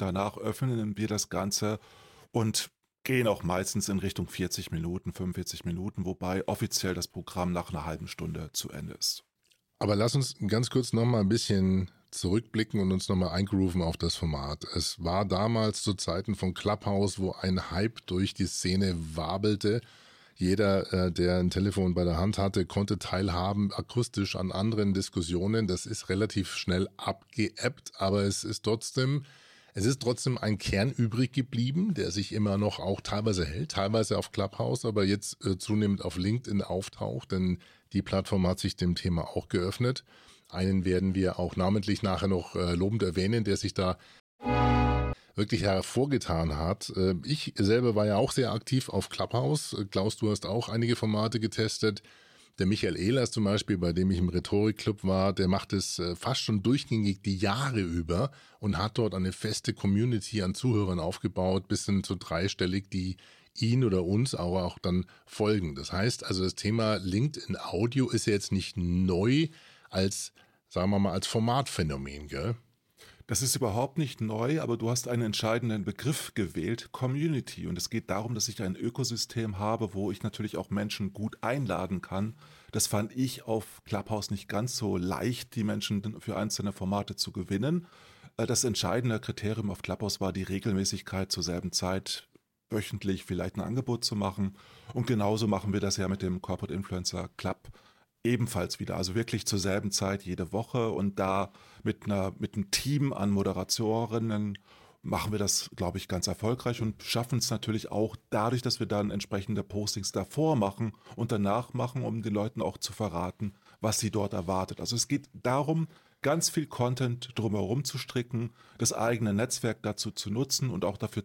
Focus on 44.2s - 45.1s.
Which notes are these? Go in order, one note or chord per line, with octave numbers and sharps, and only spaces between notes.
C2 B2 B3 D4 G#4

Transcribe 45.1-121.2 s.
wirklich hervorgetan hat. Äh, ich selber war ja auch sehr aktiv auf Clubhouse. Klaus, du hast auch einige Formate getestet. Der Michael Ehlers zum Beispiel, bei dem ich im Rhetorikclub war, der macht es äh, fast schon durchgängig die Jahre über und hat dort eine feste Community an Zuhörern aufgebaut, bis hin zu dreistellig, die ihn oder uns aber auch dann folgen. Das heißt also, das Thema LinkedIn Audio ist jetzt nicht neu als, sagen wir mal, als Formatphänomen, gell? Das ist überhaupt nicht neu, aber du hast einen entscheidenden Begriff gewählt, Community. Und es geht darum, dass ich ein Ökosystem habe, wo ich natürlich auch Menschen gut einladen kann. Das fand ich auf Clubhouse nicht ganz so leicht, die Menschen für einzelne Formate zu gewinnen. Äh, das entscheidende Kriterium auf Clubhouse war die Regelmäßigkeit zur selben Zeit wöchentlich vielleicht ein Angebot zu machen. Und genauso machen wir das ja mit dem Corporate Influencer Club ebenfalls wieder, also wirklich zur selben Zeit jede Woche und da mit einer mit einem Team an Moderatorinnen machen wir das, glaube ich, ganz erfolgreich und schaffen es natürlich auch dadurch, dass wir dann entsprechende Postings davor machen und danach machen, um den Leuten auch zu verraten, was sie dort erwartet. Also es geht darum, ganz viel Content drumherum zu stricken, das eigene Netzwerk dazu zu nutzen und auch dafür